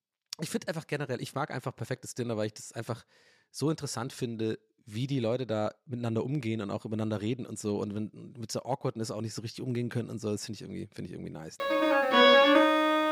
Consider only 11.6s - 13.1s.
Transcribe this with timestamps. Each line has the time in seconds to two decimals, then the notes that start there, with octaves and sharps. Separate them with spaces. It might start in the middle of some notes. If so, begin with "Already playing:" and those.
Already playing: C#5
11.70 D#4
11.82 D#4
11.91 C#4
12.02 C4
12.12 B3 C#5
12.23 B3
12.33 C#4
12.43 D4
12.55 D#4